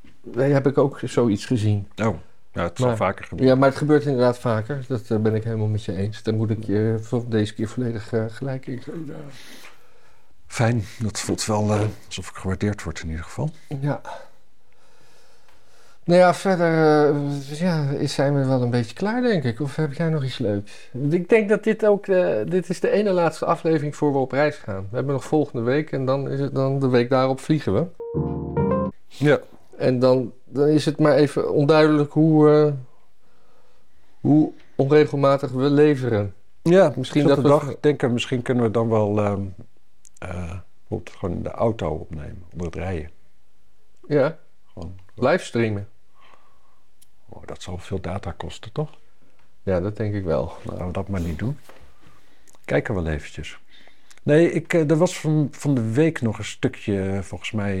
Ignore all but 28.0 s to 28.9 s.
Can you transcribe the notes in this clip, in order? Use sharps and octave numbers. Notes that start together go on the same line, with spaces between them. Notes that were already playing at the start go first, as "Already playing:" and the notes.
Already playing: A#4
D#2 C#3 F3
F2 C#3 G3 A#4
C5